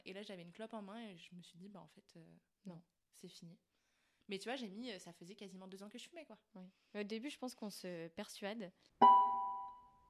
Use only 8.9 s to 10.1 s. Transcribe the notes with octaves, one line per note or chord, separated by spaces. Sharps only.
G5 B5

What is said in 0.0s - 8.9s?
Et là, j'avais une clope en main et je me suis dit Bah, en fait, non, c'est fini. Mais tu vois, j'ai mis, ça faisait quasiment deux ans que je fumais, quoi. Au début, je pense qu'on se persuade